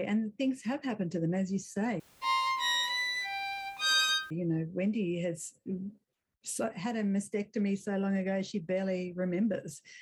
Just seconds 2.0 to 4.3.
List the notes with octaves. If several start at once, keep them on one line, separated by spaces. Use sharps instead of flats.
A#5 C6
B5 A#6
B6
G5
D#6 G6